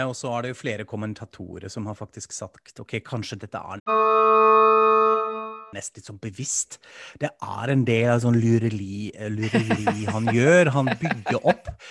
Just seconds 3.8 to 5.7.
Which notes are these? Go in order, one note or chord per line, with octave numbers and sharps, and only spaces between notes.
A3 D#6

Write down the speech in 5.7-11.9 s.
nesten litt sånn bevisst. Det er en del av sånn lureli, lureri han gjør. Han bygger opp.